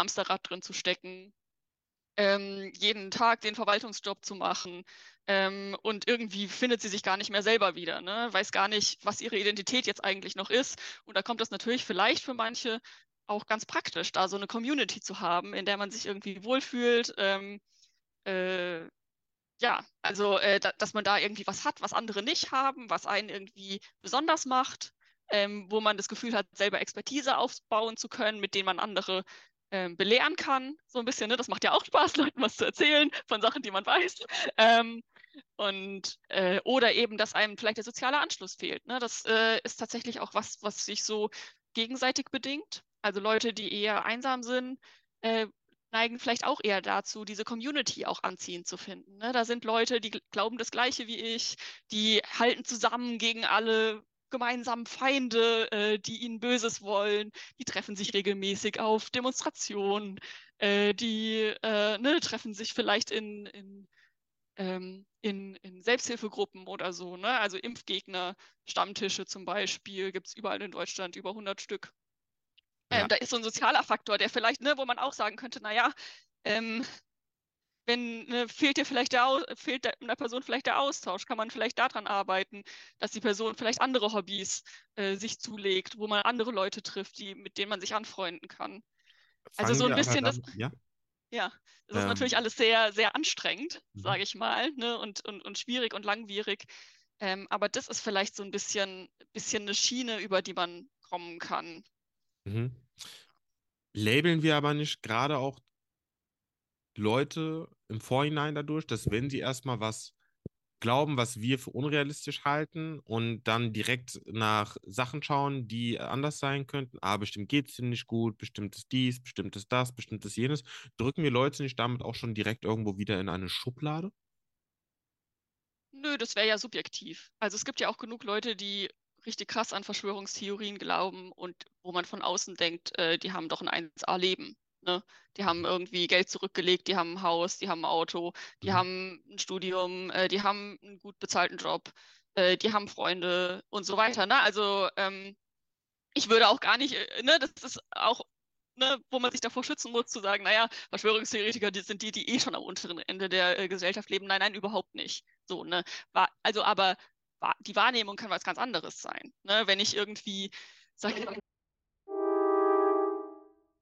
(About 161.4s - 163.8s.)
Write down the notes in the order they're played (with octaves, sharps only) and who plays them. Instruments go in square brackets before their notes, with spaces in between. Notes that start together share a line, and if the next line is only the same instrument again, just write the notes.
[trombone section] D#4 E4 G4 G#4